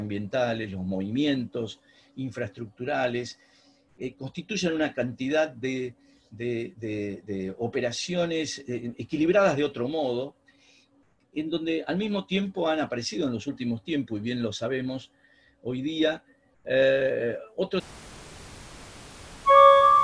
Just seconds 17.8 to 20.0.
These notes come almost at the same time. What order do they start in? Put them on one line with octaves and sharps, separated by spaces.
C#6 C#5 D6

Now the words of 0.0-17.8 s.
ambientales, los movimientos infraestructurales, eh, constituyen una cantidad de, operaciones eh, equilibradas de otro modo, en donde al mismo tiempo han aparecido en los últimos tiempos, y bien lo sabemos hoy día, eh, otro